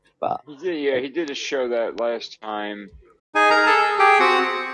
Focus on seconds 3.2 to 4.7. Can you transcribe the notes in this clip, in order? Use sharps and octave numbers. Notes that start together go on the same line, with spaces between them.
D#4 G#4 G#5
A#4 A#5
G#4
A4 A5
G#4
G4 G#4 G5
C4 F#4 F#5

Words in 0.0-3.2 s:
but He did. Yeah, he did a show that last time.